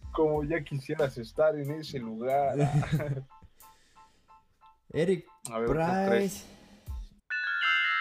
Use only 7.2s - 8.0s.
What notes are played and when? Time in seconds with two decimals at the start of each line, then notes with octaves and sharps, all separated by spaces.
7.30 F#6 A6 E7
7.44 F6 G#6
7.61 E6 F#6 G6 C7 F7 F#7
7.84 A#6